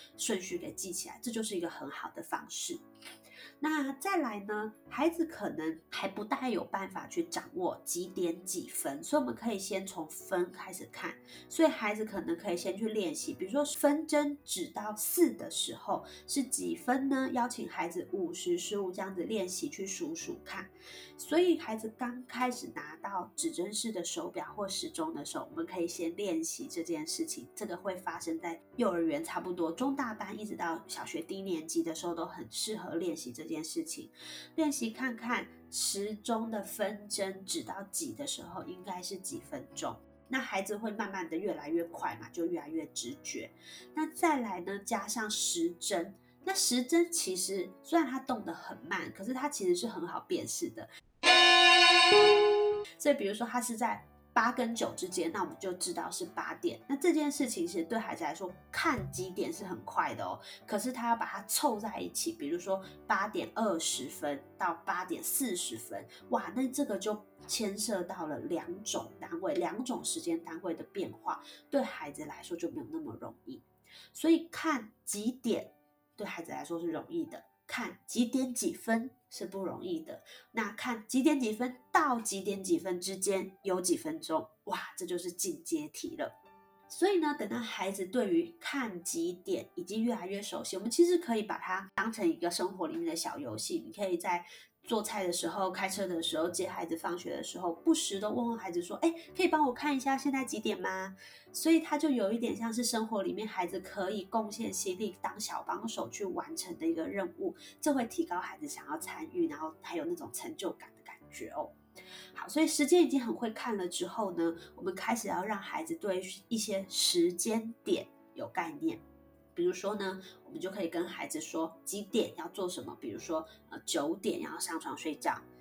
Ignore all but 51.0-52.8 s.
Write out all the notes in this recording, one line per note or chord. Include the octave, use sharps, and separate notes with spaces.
F4 F#5
G#4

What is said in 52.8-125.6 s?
所以比如说它是在。八跟九之间，那我们就知道是八点。那这件事情其实对孩子来说，看几点是很快的哦。可是他要把它凑在一起，比如说八点二十分到八点四十分，哇，那这个就牵涉到了两种单位、两种时间单位的变化，对孩子来说就没有那么容易。所以看几点对孩子来说是容易的。看几点几分是不容易的，那看几点几分到几点几分之间有几分钟，哇，这就是进阶题了。所以呢，等到孩子对于看几点已经越来越熟悉，我们其实可以把它当成一个生活里面的小游戏，你可以在。做菜的时候、开车的时候、接孩子放学的时候，不时的问问孩子说：“哎，可以帮我看一下现在几点吗？”所以他就有一点像是生活里面孩子可以贡献心力当小帮手去完成的一个任务，这会提高孩子想要参与，然后还有那种成就感的感觉哦。好，所以时间已经很会看了之后呢，我们开始要让孩子对一些时间点有概念。比如说呢，我们就可以跟孩子说几点要做什么，比如说呃九点要上床睡觉，